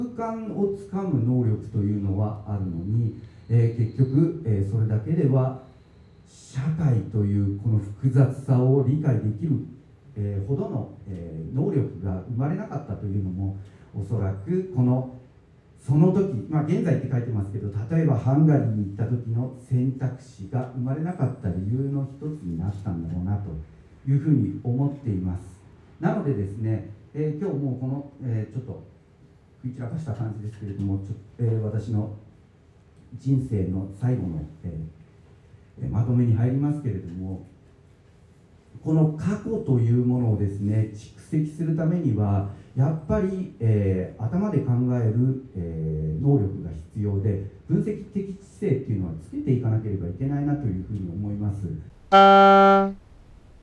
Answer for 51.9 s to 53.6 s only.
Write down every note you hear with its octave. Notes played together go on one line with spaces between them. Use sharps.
G3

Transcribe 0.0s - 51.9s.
空間を掴む能力というのはあるのに、え結局、えそれだけでは社会というこの複雑さを理解できる、えほどの、え能力が生まれなかったというのもおそらくこのその時、まあ、現在って書いてますけど例えばハンガリーに行った時の選択肢が生まれなかった理由の一つになったんだろうなというふうに思っています。なのでですね、えー今日もうこの、えーちょっと食い散らかした感じですけれどもちょ、えー私の人生の最後の、えーまとめに入りますけれどもこの過去というものをですね蓄積するためにはやっぱり、えー頭で考える、えー能力が必要で分析的知性っていうのはつけていかなければいけないなというふうに思います。